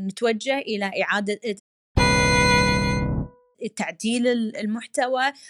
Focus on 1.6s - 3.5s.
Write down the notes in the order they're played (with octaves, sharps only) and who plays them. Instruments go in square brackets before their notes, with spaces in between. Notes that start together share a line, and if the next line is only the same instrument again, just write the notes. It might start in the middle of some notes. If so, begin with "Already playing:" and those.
[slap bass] D#1 C2 G2 [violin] B4 C7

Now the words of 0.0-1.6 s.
نتوجه إلى إعادة